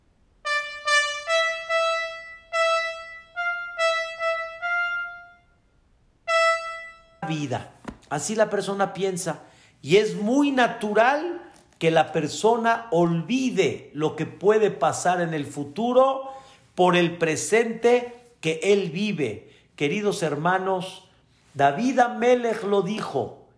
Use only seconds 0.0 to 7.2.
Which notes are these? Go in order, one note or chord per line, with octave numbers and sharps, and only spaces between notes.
D5
D5
E5
E5
E5
F5
E5
E5
F5
E5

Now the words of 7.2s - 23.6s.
vida. Así la persona piensa. Y es muy natural que la persona olvide lo que puede pasar en el futuro por el presente que él vive. Queridos hermanos, David Amelech lo dijo